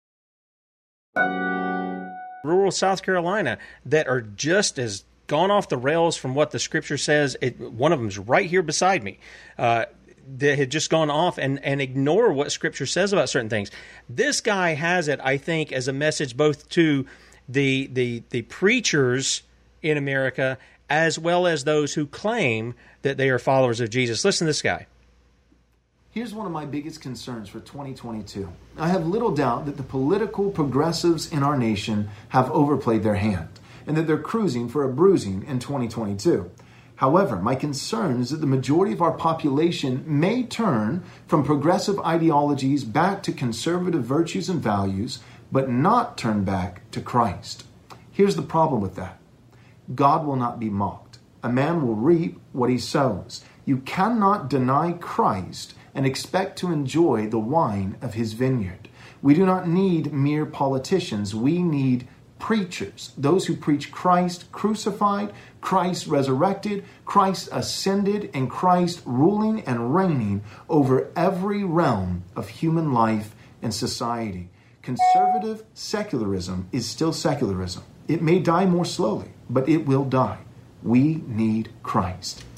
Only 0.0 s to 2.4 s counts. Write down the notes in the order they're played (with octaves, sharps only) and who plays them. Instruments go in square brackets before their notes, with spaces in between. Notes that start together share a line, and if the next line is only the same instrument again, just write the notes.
[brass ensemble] F#2 A2 G4 [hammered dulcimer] F#5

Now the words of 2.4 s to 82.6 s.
rural South Carolina that are just as gone off the rails from what the scripture says. It, one of them's right here beside me. Uh, that had just gone off and, and ignore what scripture says about certain things. This guy has it, I think, as a message both to the the the preachers in America as well as those who claim that they are followers of Jesus. Listen to this guy. Here's one of my biggest concerns for 2022. I have little doubt that the political progressives in our nation have overplayed their hand and that they're cruising for a bruising in 2022. However, my concern is that the majority of our population may turn from progressive ideologies back to conservative virtues and values, but not turn back to Christ. Here's the problem with that God will not be mocked. A man will reap what he sows. You cannot deny Christ and expect to enjoy the wine of his vineyard. We do not need mere politicians. We need preachers, those who preach Christ crucified, Christ resurrected, Christ ascended, and Christ ruling and reigning over every realm of human life and society. Conservative secularism is still secularism. It may die more slowly, but it will die. We need Christ.